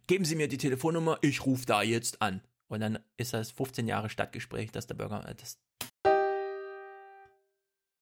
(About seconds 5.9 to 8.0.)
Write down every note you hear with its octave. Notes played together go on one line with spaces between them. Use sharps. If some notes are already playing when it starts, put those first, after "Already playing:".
G4 D#5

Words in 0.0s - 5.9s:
Geben Sie mir die Telefonnummer, ich rufe da jetzt an. Und dann ist das 15 Jahre Stadtgespräch, dass der Bürger, äh, dass